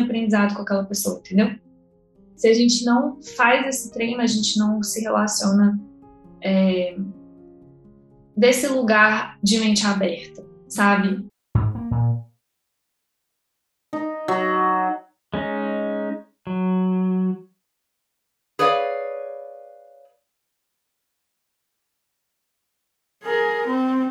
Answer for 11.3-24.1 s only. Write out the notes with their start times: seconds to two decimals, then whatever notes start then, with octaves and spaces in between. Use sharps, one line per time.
11.55 G#2
11.75 A#3
11.91 A#2
13.93 D#4
14.28 F#3
15.34 G#3 C#4 D#4
16.47 F#3
18.59 G#4 B4 C#5 D5 F5
23.23 G#4 A#4
23.67 C4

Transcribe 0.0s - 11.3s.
aprendizado com aquela pessoa, entendeu? Se a gente não faz esse treino, a gente não se relaciona é, desse lugar de mente aberta, sabe?